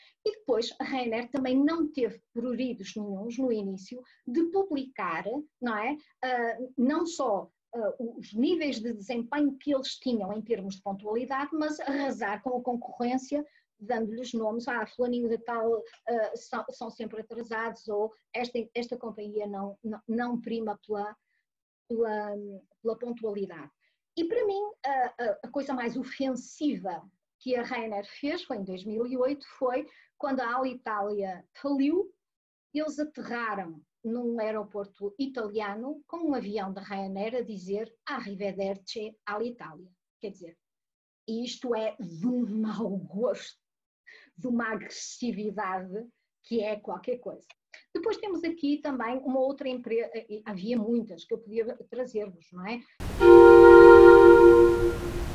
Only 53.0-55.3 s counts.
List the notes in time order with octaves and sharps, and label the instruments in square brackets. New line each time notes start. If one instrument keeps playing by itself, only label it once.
[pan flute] F4 [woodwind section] G4 A#4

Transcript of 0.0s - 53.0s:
E depois a Rainer também não teve pruridos nenhums no início de publicar, não é? Uh, não só Uh, os níveis de desempenho que eles tinham em termos de pontualidade, mas arrasar com a concorrência dando-lhes nomes, ah, fulaninho de tal uh, são, são, sempre atrasados, ou esta, esta companhia não, não, não prima pela, pela, pela, pontualidade. E para mim, a, a, coisa mais ofensiva que a Ryanair fez foi em 2008, foi quando a Alitalia faliu, eles aterraram num aeroporto italiano com um avião da Ryanair a dizer Arrivederci all'Italia. Quer dizer, isto é de um mau gosto de uma agressividade que é qualquer coisa. Depois temos aqui também uma outra empresa, havia muitas que eu podia trazer-vos, não é?